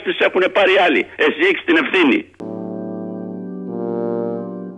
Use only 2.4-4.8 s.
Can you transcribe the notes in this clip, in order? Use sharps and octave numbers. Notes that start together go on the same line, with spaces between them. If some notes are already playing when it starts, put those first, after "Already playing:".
Already playing: A2 F#3 B3 D4 G4
A#2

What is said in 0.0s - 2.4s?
τι έχουν πάρει άλλοι. Εσύ έχεις την ευθύνη.